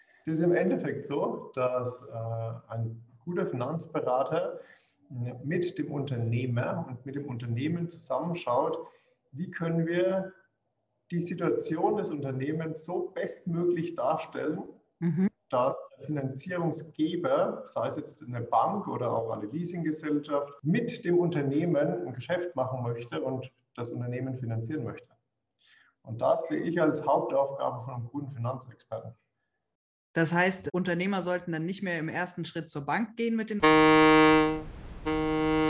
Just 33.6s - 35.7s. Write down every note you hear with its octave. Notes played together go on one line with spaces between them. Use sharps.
D#3
D#3